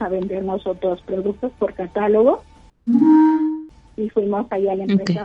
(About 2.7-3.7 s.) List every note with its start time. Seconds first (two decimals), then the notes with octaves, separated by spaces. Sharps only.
2.87 A#3
2.93 C#4
3.00 D#4